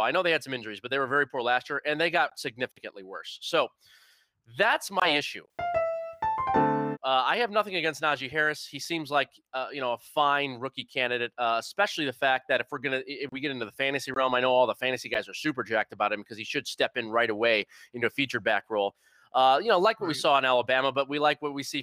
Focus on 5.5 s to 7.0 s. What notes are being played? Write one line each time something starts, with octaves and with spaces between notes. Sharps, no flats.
F5
E5
A5
C6
G5
D3 A3 C4 A5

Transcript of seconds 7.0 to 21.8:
Uh, I have nothing against Najee Harris. He seems like uh, you know a fine rookie candidate, uh, especially the fact that if we're gonna if we get into the fantasy realm, I know all the fantasy guys are super jacked about him because he should step in right away into a featured back role. Uh, you know, like what we saw in Alabama, but we like what we see